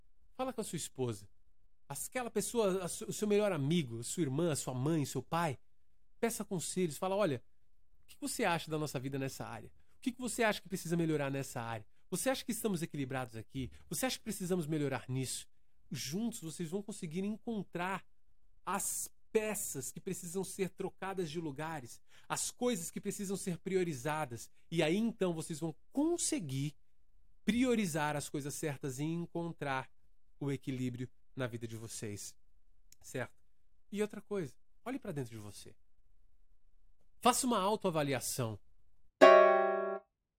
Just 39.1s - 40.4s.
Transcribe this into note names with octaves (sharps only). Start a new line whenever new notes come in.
G3 F#4 C#5 D#5 E5 G5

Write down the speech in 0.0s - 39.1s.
Fala com a sua esposa. Aquela pessoa, o seu melhor amigo, sua irmã, sua mãe, seu pai. Peça conselhos. Fala: olha, o que você acha da nossa vida nessa área? O que você acha que precisa melhorar nessa área? Você acha que estamos equilibrados aqui? Você acha que precisamos melhorar nisso? Juntos vocês vão conseguir encontrar as peças que precisam ser trocadas de lugares, as coisas que precisam ser priorizadas. E aí então vocês vão conseguir priorizar as coisas certas e encontrar o equilíbrio na vida de vocês. Certo? E outra coisa, olhe para dentro de você. Faça uma autoavaliação.